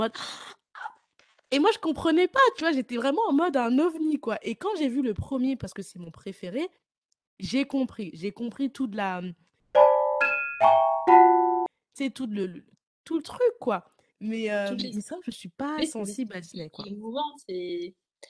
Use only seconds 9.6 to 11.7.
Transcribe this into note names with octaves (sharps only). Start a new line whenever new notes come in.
C5 D5 G#5 A5 B5
F6 G#6 D#7 E7
E5 G5 G#5 A#5 C#6
F4 F#4 F#5 A5 B5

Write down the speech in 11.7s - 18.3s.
sais, tout le, tout le truc, quoi. Mais, euh, mais ça, je suis pas sensible à Disney, quoi. C'est c'est